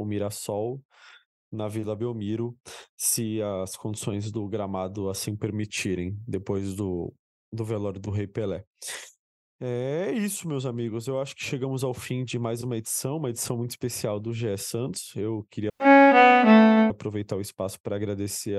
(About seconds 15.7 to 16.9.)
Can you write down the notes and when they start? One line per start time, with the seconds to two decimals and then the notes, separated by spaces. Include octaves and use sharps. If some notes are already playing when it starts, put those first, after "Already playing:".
15.82 C#4
16.14 B3
16.46 A3